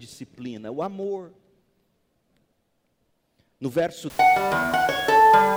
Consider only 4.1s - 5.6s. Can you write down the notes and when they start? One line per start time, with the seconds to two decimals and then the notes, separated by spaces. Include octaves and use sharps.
4.19 F#5
4.36 G3
4.52 E2
4.73 F#5
4.89 C#5
5.08 A4
5.33 G3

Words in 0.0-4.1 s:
disciplina, o amor. No verso